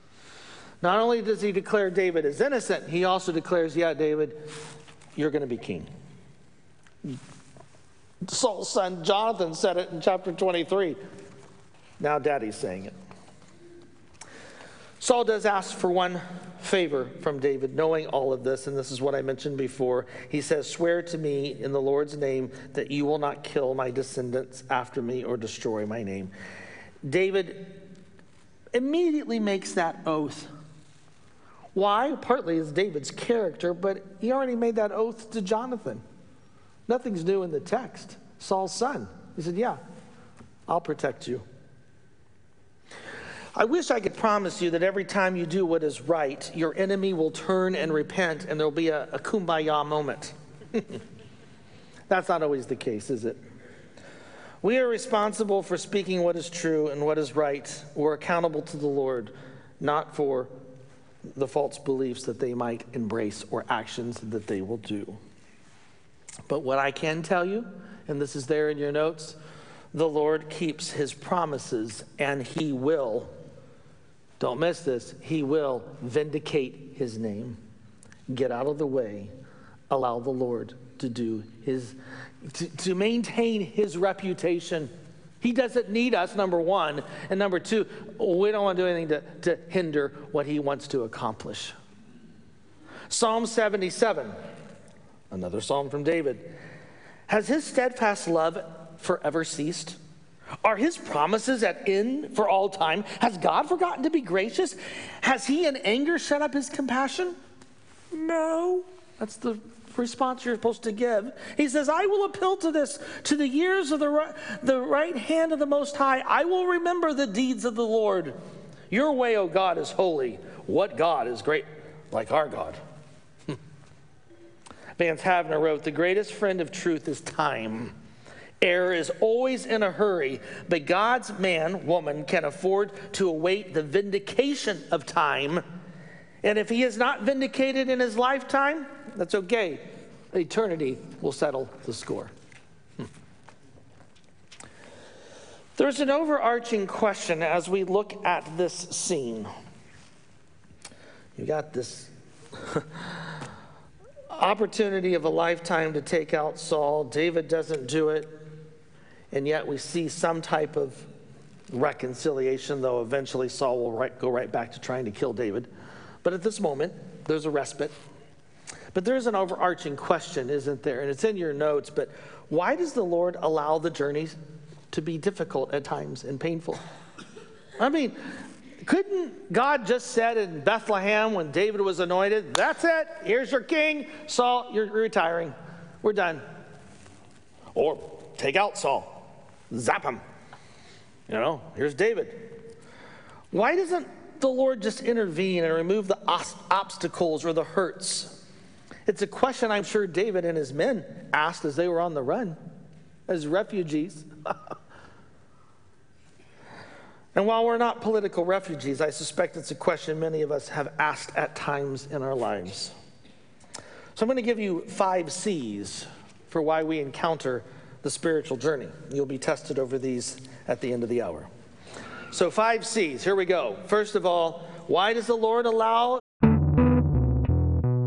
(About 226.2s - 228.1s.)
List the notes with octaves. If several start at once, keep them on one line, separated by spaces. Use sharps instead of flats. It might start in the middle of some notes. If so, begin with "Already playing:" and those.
E2 D3 A3
E2 D3 B3
C#2 B2
E2 B2
B2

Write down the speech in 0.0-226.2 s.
Not only does he declare David as innocent, he also declares, Yeah, David, you're going to be king. Saul's son Jonathan said it in chapter 23. Now daddy's saying it. Saul does ask for one favor from David, knowing all of this, and this is what I mentioned before. He says, Swear to me in the Lord's name that you will not kill my descendants after me or destroy my name. David immediately makes that oath why? Partly is David's character, but he already made that oath to Jonathan. Nothing's new in the text. Saul's son. He said, Yeah, I'll protect you. I wish I could promise you that every time you do what is right, your enemy will turn and repent and there'll be a, a kumbaya moment. That's not always the case, is it? We are responsible for speaking what is true and what is right. We're accountable to the Lord, not for the false beliefs that they might embrace or actions that they will do. But what I can tell you, and this is there in your notes, the Lord keeps his promises and he will, don't miss this, he will vindicate his name. Get out of the way, allow the Lord to do his, to, to maintain his reputation. He doesn't need us, number one. And number two, we don't want to do anything to, to hinder what he wants to accomplish. Psalm 77, another psalm from David. Has his steadfast love forever ceased? Are his promises at end for all time? Has God forgotten to be gracious? Has he in anger shut up his compassion? No. That's the response you're supposed to give. He says, I will appeal to this, to the years of the right, the right hand of the Most High. I will remember the deeds of the Lord. Your way, O God, is holy. What God is great like our God? Hmm. Vance Havner wrote, The greatest friend of truth is time. Error is always in a hurry, but God's man, woman, can afford to await the vindication of time. And if he is not vindicated in his lifetime, that's okay. Eternity will settle the score. Hmm. There's an overarching question as we look at this scene. You got this opportunity of a lifetime to take out Saul. David doesn't do it, and yet we see some type of reconciliation, though eventually Saul will right, go right back to trying to kill David. But at this moment, there's a respite. But there's an overarching question, isn't there? And it's in your notes, but why does the Lord allow the journeys to be difficult at times and painful? I mean, couldn't God just said in Bethlehem when David was anointed, that's it, here's your king, Saul, you're retiring, we're done. Or take out Saul, zap him. You know, here's David. Why doesn't the Lord just intervene and remove the obstacles or the hurts? It's a question I'm sure David and his men asked as they were on the run, as refugees. And while we're not political refugees, I suspect it's a question many of us have asked at times in our lives. So I'm going to give you five C's for why we encounter the spiritual journey. You'll be tested over these at the end of the hour. So, five C's. Here we go. First of all, why does the Lord allow